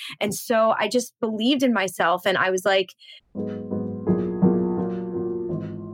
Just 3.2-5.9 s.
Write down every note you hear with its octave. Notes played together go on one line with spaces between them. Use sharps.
G#2 F#3 B3 D#4 G#4
G#2 F#3 B3 D#4 G#4
B1 A#2 A#3 E4 G#4
B1 A#2 A#3 E4 G#4
A#2 F#3 A#3
A#2 F#3 A#3
G#1 G#2 E3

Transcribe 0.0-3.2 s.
And so I just believed in myself and I was like,